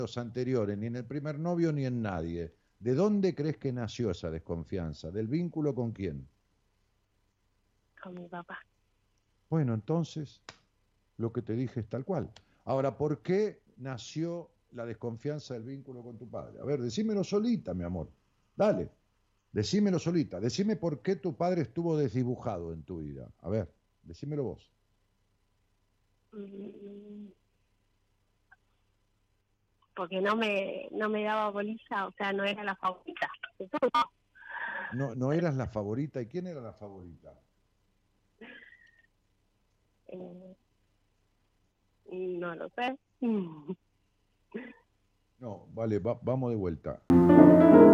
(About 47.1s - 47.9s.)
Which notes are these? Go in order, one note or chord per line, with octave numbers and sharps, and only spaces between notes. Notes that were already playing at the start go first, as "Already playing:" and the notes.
Already playing: F2 F3
D4
D3 D#4
E4
G#3 A#4